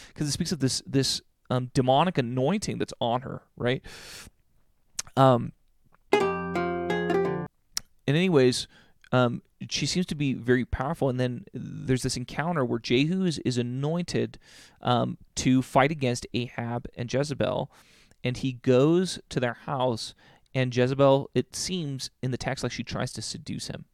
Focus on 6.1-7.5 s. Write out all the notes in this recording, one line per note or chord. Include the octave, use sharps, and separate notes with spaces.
G#4
F2 G4
F3
F2 G#4
F4
G4
D3